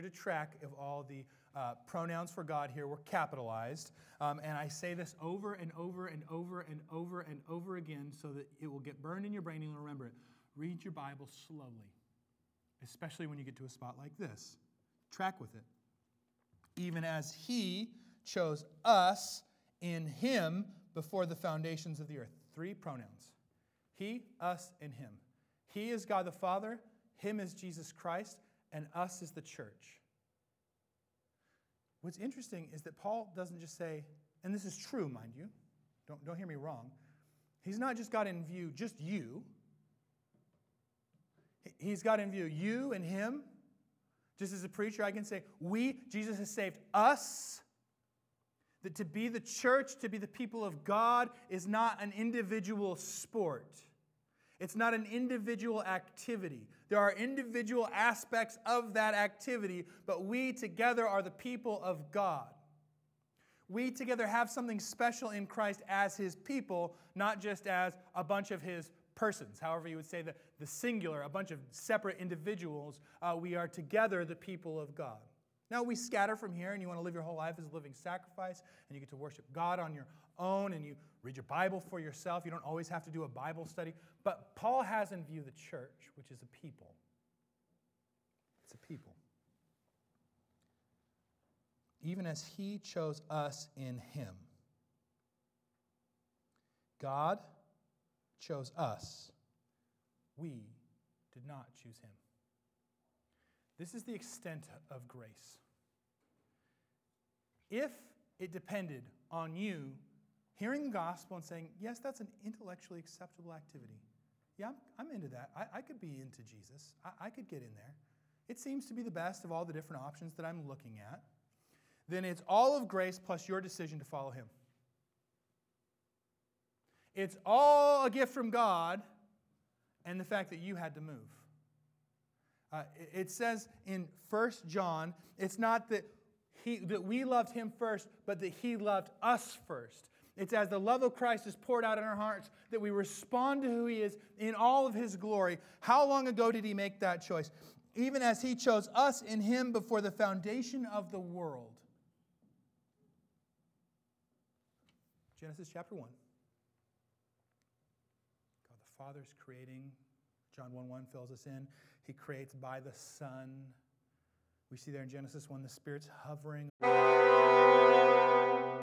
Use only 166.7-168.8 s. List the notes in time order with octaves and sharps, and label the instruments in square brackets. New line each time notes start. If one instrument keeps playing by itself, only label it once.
[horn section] C3 B3